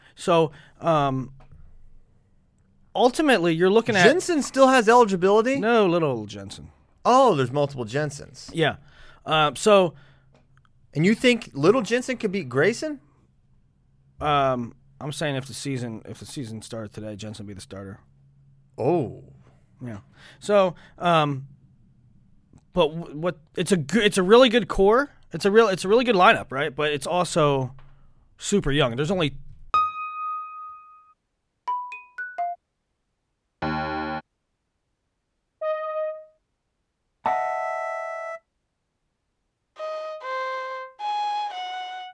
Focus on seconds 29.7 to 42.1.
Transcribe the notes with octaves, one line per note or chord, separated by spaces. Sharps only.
D#6
B5
D#7
F#6
F5
D#2
D#5
D#5 E5 F#5 A5
D#5
C5
G#5
F#5